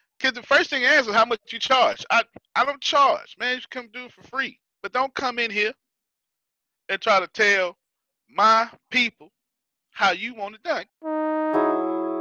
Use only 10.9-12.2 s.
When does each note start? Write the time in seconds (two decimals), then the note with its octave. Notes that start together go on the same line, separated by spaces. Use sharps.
11.04 D#4
11.53 F#3 E4 G#4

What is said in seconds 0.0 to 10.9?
because the first thing I ask is how much you charge. I I don't charge, man. You come do it for free, but don't come in here and try to tell my people how you want it done.